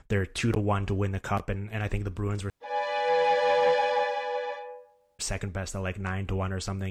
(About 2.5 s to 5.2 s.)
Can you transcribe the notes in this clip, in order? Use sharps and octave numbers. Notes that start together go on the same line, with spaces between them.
B4 D5 G#5